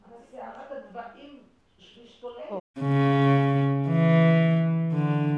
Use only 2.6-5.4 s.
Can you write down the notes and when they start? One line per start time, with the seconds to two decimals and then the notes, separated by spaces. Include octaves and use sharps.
2.81 C#3
3.88 E3
4.93 D3